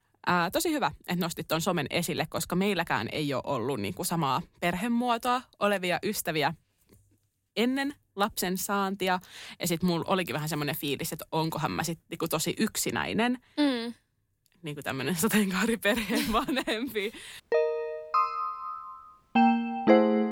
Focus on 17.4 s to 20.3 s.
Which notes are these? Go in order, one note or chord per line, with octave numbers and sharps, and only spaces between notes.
A#4 D#5
C6 D#6 E6
A#3 G5 E7
A3 E4 G#4 C5 F#5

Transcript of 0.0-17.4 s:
Ää, tosi hyvä, että nostit tuon somen esille, koska meilläkään ei ole ollut niinku samaa perhemuotoa olevia ystäviä ennen lapsen saantia. Ja sitten mulla olikin vähän semmoinen fiilis, että onkohan mä sitten niinku tosi yksinäinen, Mm. Niin kuin tämmöinen sateenkaariperheen vanhempi